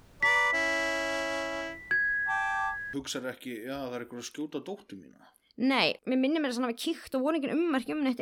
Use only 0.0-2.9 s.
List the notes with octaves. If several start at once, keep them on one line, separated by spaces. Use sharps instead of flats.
B4 D5 A#5 B6
C#4 E4
G#6
G5 A5 D6